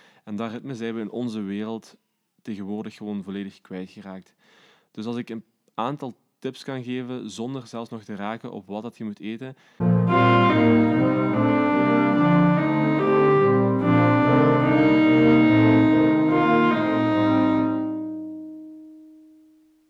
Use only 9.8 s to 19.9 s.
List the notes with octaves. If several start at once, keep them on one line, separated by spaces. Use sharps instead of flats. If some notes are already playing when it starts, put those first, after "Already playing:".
Already playing: A#2 F3 A3
A#2 G3 C4 F4
A2 G3 A#3 D#4
C3 G3 C4 D#4
A#2 A3 C4 D4
C3 G3 A#3
D3 F3 C4 D4
D3 A3 C4 D#4
D3 A3 C4 G4
A#2 G3 C4
A#2 F3 C4 D4
C3 D#3 A3 C4
D3 G3 A#3 D#4
C3 G3 A#3
A#2 A3 C4
C3 D#3 A3 C4
D#3 A#3 F4
A#2 A3 C4 D#4
A2 G3 C4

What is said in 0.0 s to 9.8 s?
En dat ritme zijn we in onze wereld tegenwoordig gewoon volledig kwijtgeraakt. Dus als ik een aantal tips kan geven, zonder zelfs nog te raken op wat dat je moet eten,